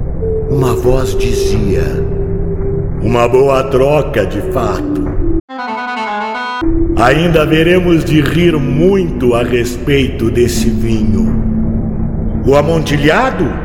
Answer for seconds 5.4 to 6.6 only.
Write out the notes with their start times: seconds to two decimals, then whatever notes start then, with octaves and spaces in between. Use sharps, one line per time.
5.49 C4
5.58 B3
5.67 A3
5.77 B3
5.87 B3
5.96 A3
6.06 G#3
6.20 A3
6.34 B3